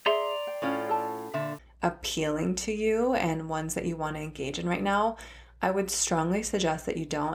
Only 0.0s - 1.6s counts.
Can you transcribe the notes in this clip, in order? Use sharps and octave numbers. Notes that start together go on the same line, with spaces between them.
G#4 D5 E5 A#5 C6
G5
A2 C#4 F4
A4 A5
A#2 D3 E5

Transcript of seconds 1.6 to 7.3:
appealing to you and ones that you want to engage in right now, I would strongly suggest that you don't.